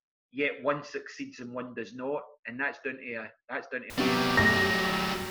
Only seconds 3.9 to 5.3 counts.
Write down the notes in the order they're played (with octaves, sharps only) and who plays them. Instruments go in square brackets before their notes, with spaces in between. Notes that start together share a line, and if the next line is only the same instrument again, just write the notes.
[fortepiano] C3 B3 [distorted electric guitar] F#3 G3 [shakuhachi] G4
[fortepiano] A3 [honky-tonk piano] A#6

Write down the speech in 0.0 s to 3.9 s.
yet one succeeds and one does not, and that's down to a that's down to